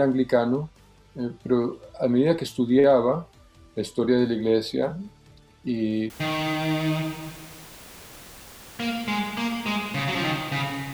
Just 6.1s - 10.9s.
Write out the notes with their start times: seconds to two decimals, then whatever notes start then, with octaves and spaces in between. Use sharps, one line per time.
6.20 D#3
8.80 A#3
9.08 G#3
9.37 A#3
9.66 G#3
9.94 C#3
10.08 F#3
10.15 F3
10.23 D#3
10.52 C#3